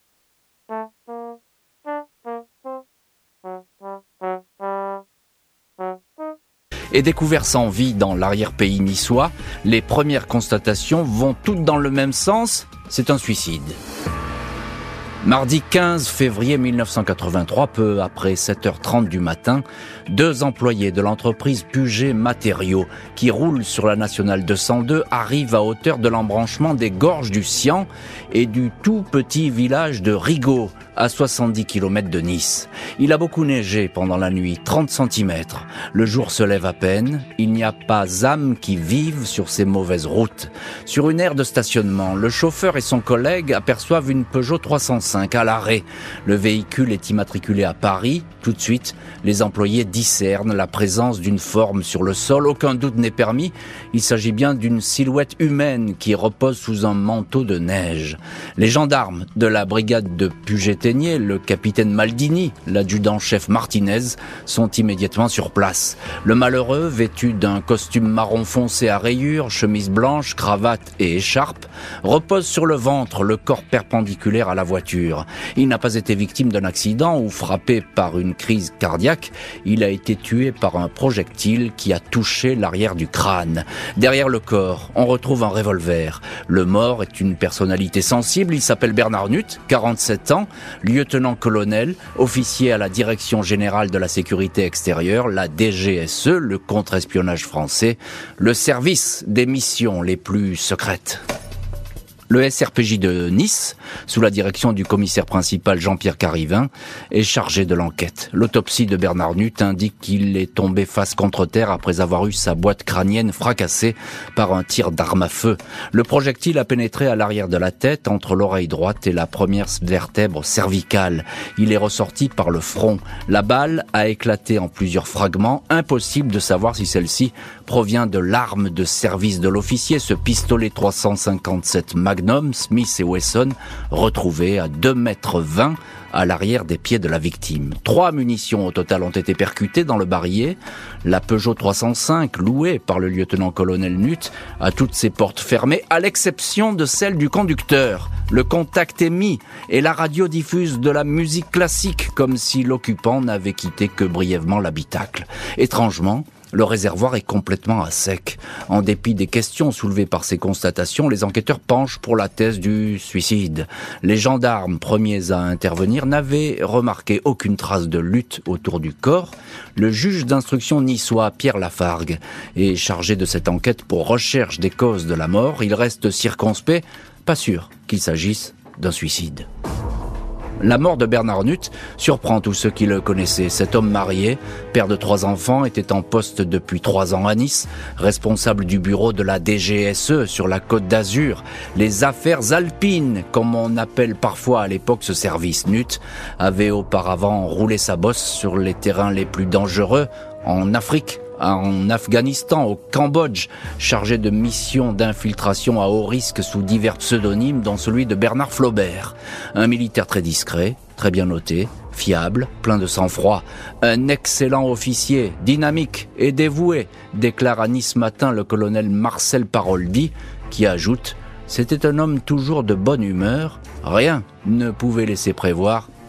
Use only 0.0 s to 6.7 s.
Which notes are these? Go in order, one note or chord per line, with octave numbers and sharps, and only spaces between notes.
A3
A#3
D4
A#3
C4
F#3
G3
F#3
G3
F#3
D#4